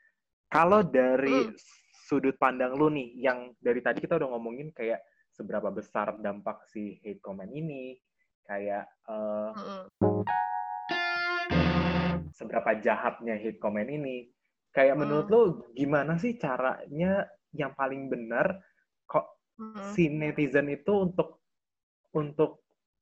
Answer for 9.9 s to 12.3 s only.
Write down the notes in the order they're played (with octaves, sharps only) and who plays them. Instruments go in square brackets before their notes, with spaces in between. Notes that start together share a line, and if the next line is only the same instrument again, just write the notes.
[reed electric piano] G#2 F#3 G#3
F#5 G#5 A#5
[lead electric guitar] F4
[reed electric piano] E2 D3 [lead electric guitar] F3 F#3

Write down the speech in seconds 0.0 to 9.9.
Kalau dari Hmm. sudut pandang lo nih, yang dari tadi kita udah ngomongin kayak seberapa besar dampak si hate comment ini, kayak eh, Mm-mm.